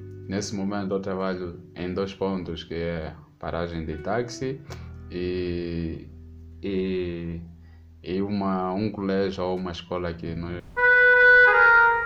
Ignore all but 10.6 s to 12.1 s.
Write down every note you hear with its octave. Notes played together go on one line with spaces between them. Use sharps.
B4
B4
G#4
A#4